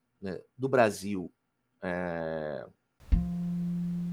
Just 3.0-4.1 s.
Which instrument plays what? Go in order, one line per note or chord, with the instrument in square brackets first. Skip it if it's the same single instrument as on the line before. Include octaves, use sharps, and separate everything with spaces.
[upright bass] F3